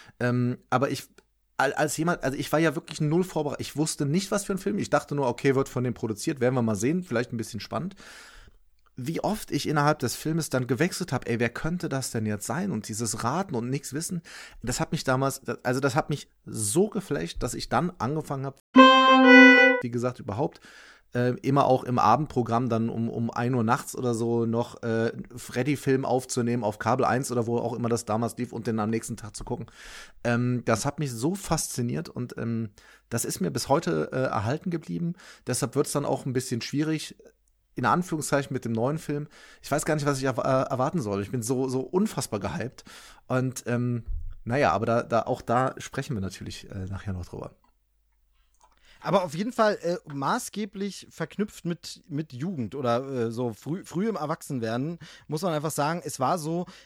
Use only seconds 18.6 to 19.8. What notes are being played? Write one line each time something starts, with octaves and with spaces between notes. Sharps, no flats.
C4 C5
B4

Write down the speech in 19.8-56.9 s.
wie gesagt, überhaupt äh, immer auch im Abendprogramm dann um, um ein Uhr nachts oder so noch äh, Freddy-Film aufzunehmen auf Kabel 1 oder wo auch immer das damals lief und den am nächsten Tag zu gucken. Ähm, das hat mich so fasziniert und ähm, das ist mir bis heute äh, erhalten geblieben. Deshalb wird es dann auch ein bisschen schwierig, in Anführungszeichen mit dem neuen Film. Ich weiß gar nicht, was ich äh, erwarten soll. Ich bin so, so unfassbar gehypt. Und ähm, naja, aber da, da, auch da sprechen wir natürlich äh, nachher noch drüber. Aber auf jeden Fall äh, maßgeblich verknüpft mit, mit Jugend oder äh, so früh, früh im Erwachsenwerden, muss man einfach sagen, es war so,